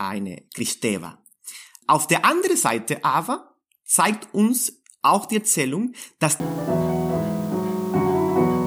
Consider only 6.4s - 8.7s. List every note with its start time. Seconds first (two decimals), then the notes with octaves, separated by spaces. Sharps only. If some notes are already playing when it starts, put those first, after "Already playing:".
Already playing: D2 C#3 E3 F#5
6.58 D5
6.67 E2 B2 F#3 E5
6.89 F#5
7.09 G#2 E3 E5
7.51 G#2 F#3
7.94 F#2 D3 F#3 F#4
8.06 F#4
8.14 E4
8.28 E4
8.36 E2 B2 F#3 F#4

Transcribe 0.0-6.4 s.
eine Kristeva. Auf der anderen Seite aber zeigt uns auch die Erzählung, dass